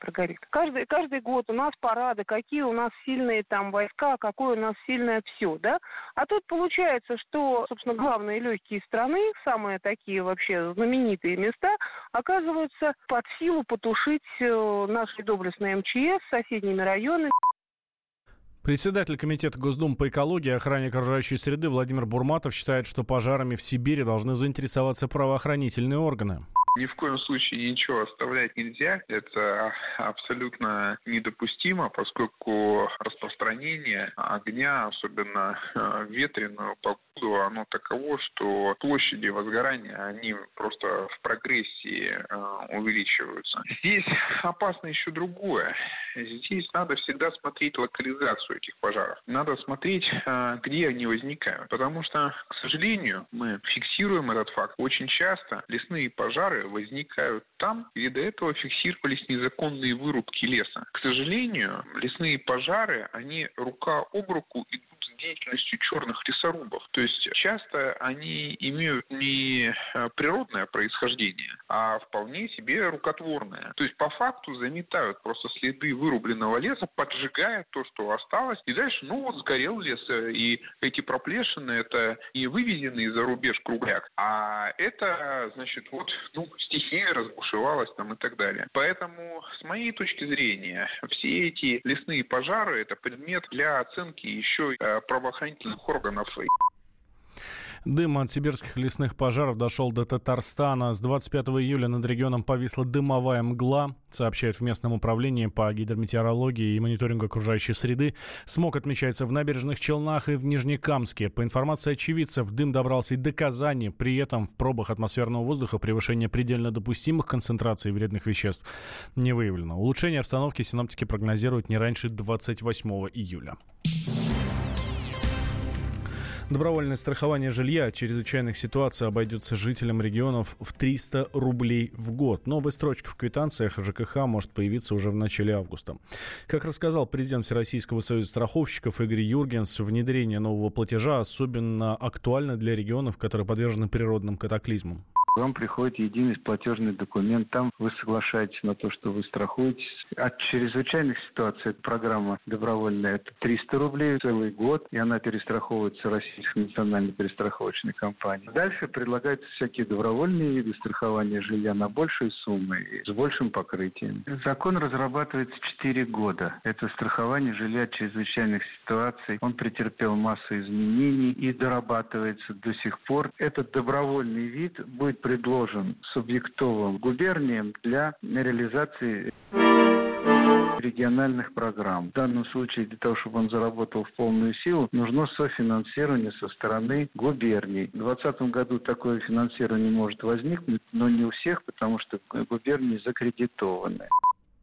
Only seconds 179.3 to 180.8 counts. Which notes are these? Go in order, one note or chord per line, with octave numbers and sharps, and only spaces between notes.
G3 A#3 E4 A#4 D5
E3 A#3 D4 A4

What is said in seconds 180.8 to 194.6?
региональных программ. В данном случае для того, чтобы он заработал в полную силу, нужно софинансирование со стороны губерний. В 2020 году такое финансирование может возникнуть, но не у всех, потому что губернии закредитованы.